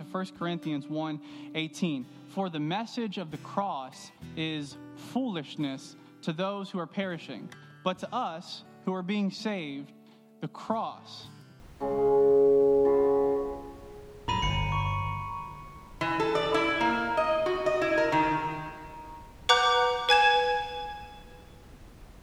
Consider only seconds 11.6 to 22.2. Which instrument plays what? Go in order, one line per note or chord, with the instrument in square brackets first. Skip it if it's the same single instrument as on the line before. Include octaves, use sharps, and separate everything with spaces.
[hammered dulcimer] C#3 G#3
F4 F#4 G#4 B4
[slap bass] F#2 A2 [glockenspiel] A#5 B5 D#7
[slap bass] G1 [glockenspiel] C#7
[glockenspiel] C#6
[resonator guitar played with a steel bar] E3
A4
D5
E4
A#3
D#5
F#4
D#5
E4
A#4
D#3
[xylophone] B4 F#5 A#5 D6 F#6 G6
B4 G#5 G#6 E7